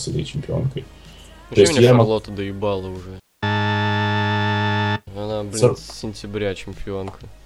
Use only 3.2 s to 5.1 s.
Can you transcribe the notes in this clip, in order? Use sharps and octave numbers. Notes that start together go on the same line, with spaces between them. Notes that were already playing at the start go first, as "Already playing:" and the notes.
G#2 A5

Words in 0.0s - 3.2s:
с этой чемпионкой. То есть меня я мог- Шарлотта доебала уже.